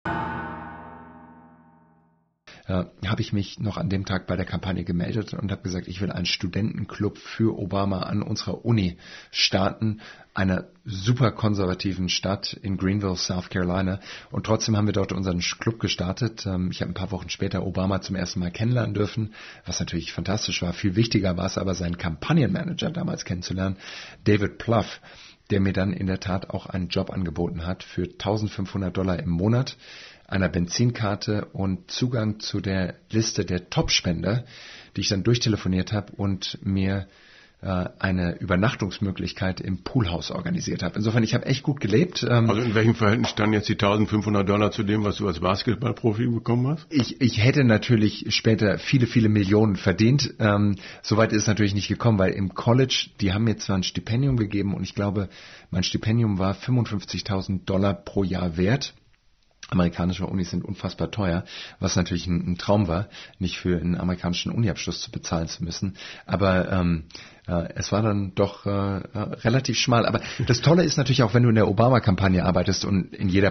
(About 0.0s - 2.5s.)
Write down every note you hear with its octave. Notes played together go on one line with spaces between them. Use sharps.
B1 E2 A#2 E3 A5 F#6